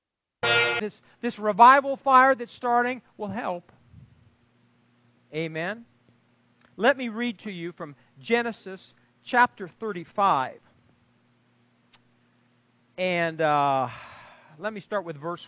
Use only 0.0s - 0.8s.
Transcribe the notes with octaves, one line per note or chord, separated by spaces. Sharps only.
A#2 A#3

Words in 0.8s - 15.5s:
this, this revival fire that's starting will help. Amen. Let me read to you from Genesis chapter 35. And uh, let me start with verse